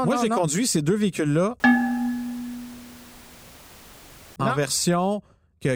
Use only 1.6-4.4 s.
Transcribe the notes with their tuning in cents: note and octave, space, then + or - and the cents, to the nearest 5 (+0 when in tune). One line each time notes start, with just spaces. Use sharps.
B3 -30 G5 +0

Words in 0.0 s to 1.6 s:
Moi, non, j'ai non. conduit ces deux véhicules-là